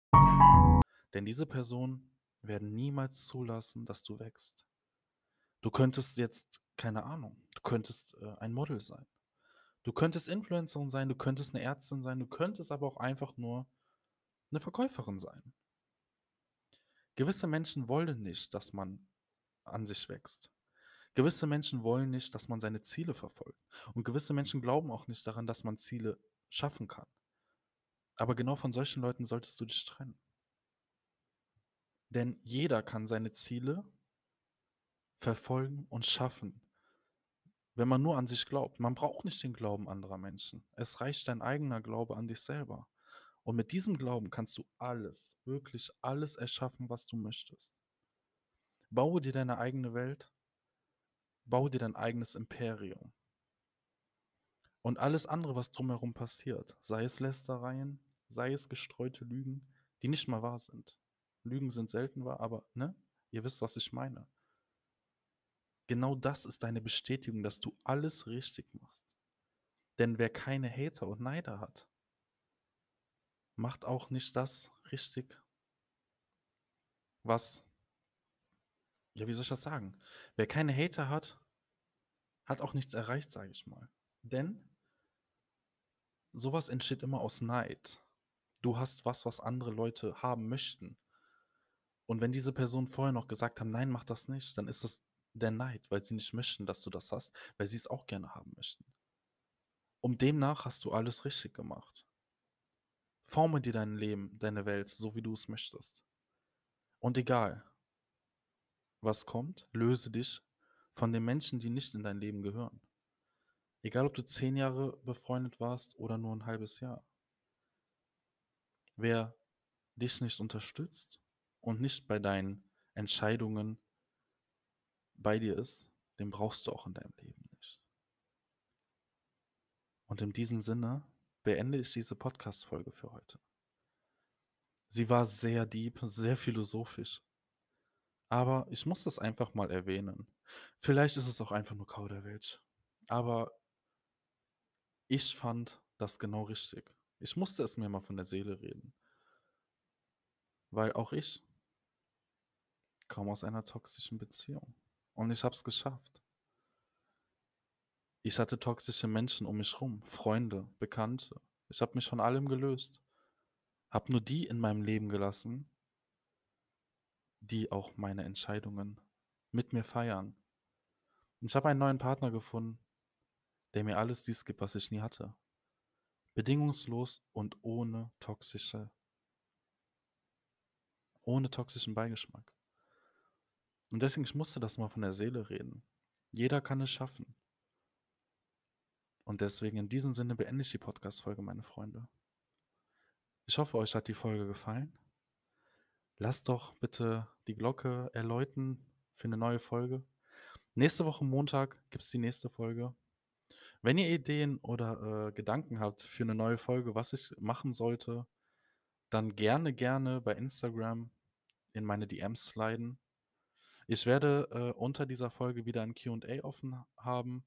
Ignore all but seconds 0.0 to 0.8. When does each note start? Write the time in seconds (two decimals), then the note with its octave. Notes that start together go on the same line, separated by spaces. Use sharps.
0.13 F#1 A#5 C#6
0.40 G#5 B5
0.54 E2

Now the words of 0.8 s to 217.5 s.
Denn diese Personen werden niemals zulassen, dass du wächst. Du könntest jetzt, keine Ahnung, du könntest äh, ein Model sein. Du könntest Influencerin sein, du könntest eine Ärztin sein, du könntest aber auch einfach nur eine Verkäuferin sein. Gewisse Menschen wollen nicht, dass man an sich wächst. Gewisse Menschen wollen nicht, dass man seine Ziele verfolgt. Und gewisse Menschen glauben auch nicht daran, dass man Ziele schaffen kann. Aber genau von solchen Leuten solltest du dich trennen. Denn jeder kann seine Ziele verfolgen und schaffen, wenn man nur an sich glaubt. Man braucht nicht den Glauben anderer Menschen. Es reicht dein eigener Glaube an dich selber. Und mit diesem Glauben kannst du alles, wirklich alles erschaffen, was du möchtest. Baue dir deine eigene Welt, baue dir dein eigenes Imperium. Und alles andere, was drumherum passiert, sei es Lästereien, sei es gestreute Lügen, die nicht mal wahr sind. Lügen sind selten wahr, aber ne, ihr wisst, was ich meine. Genau das ist deine Bestätigung, dass du alles richtig machst. Denn wer keine Hater und Neider hat, macht auch nicht das richtig, was ja, wie soll ich das sagen? Wer keine Hater hat, hat auch nichts erreicht, sage ich mal. Denn sowas entsteht immer aus Neid. Du hast was, was andere Leute haben möchten. Und wenn diese Personen vorher noch gesagt haben, nein, mach das nicht, dann ist das der Neid, weil sie nicht möchten, dass du das hast, weil sie es auch gerne haben möchten. Und demnach hast du alles richtig gemacht. Forme dir dein Leben, deine Welt, so wie du es möchtest. Und egal, was kommt, löse dich von den Menschen, die nicht in dein Leben gehören. Egal, ob du zehn Jahre befreundet warst oder nur ein halbes Jahr. Wer dich nicht unterstützt und nicht bei deinen Entscheidungen bei dir ist, den brauchst du auch in deinem Leben nicht. Und in diesem Sinne beende ich diese Podcast-Folge für heute. Sie war sehr deep, sehr philosophisch. Aber ich muss das einfach mal erwähnen. Vielleicht ist es auch einfach nur Kauderwelsch. Aber ich fand das genau richtig. Ich musste es mir mal von der Seele reden. Weil auch ich komme aus einer toxischen Beziehung. Und ich habe es geschafft. Ich hatte toxische Menschen um mich rum, Freunde, Bekannte. Ich habe mich von allem gelöst. Habe nur die in meinem Leben gelassen, die auch meine Entscheidungen mit mir feiern. Und ich habe einen neuen Partner gefunden, der mir alles dies gibt, was ich nie hatte. Bedingungslos und ohne toxische, ohne toxischen Beigeschmack. Und deswegen, ich musste das mal von der Seele reden. Jeder kann es schaffen. Und deswegen in diesem Sinne beende ich die Podcast-Folge, meine Freunde. Ich hoffe, euch hat die Folge gefallen. Lasst doch bitte die Glocke erläuten für eine neue Folge. Nächste Woche Montag gibt es die nächste Folge. Wenn ihr Ideen oder äh, Gedanken habt für eine neue Folge, was ich machen sollte, dann gerne, gerne bei Instagram in meine DMs sliden. Ich werde äh, unter dieser Folge wieder ein QA offen haben.